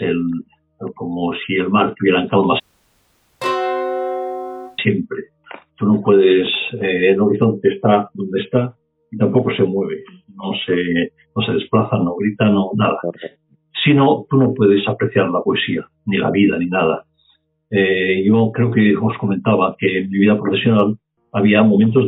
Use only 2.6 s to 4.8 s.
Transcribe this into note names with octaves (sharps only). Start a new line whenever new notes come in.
C4 F#4 C5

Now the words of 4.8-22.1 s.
siempre tú no puedes, eh, el horizonte está donde está y tampoco se mueve, no se, no se desplaza, no grita, no nada. Si no, tú no puedes apreciar la poesía, ni la vida, ni nada. Eh, yo creo que os comentaba que en mi vida profesional había momentos